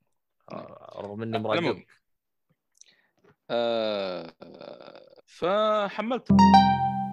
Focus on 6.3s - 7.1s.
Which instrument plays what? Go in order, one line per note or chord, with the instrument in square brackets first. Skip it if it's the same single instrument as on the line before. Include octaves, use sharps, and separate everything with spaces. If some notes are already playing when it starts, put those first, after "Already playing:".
Already playing: [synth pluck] F2 C3 G3
A#5
G5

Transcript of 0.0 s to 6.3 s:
آه، رغم إني. مراقب آه، فحملت